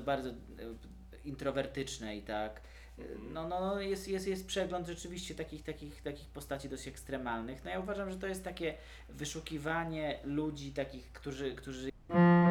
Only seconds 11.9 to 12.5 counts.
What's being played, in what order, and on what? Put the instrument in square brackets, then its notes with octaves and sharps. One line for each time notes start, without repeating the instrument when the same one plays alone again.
[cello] F3